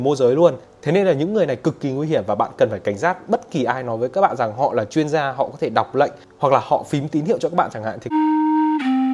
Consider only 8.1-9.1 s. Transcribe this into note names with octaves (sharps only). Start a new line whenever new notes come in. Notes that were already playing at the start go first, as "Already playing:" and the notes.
Already playing: D#4
D4
C4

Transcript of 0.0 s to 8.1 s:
môi giới luôn. Thế nên là những người này cực kỳ nguy hiểm và bạn cần phải cảnh giác bất kỳ ai nói với các bạn rằng họ là chuyên gia, họ có thể đọc lệnh hoặc là họ phím tín hiệu cho các bạn chẳng hạn, thì